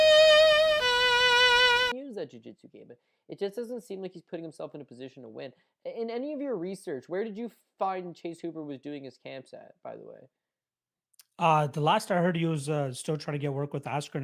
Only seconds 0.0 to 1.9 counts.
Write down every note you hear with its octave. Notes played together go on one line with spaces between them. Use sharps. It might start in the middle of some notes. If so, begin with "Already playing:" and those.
Already playing: D#5
B4